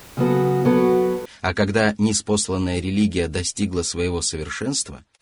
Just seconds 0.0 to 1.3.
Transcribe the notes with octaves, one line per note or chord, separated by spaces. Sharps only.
C#3 F#3 B3 F#4 A4
F#3 B3 F#4 A4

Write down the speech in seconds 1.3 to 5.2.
а когда неспосланная религия достигла своего совершенства,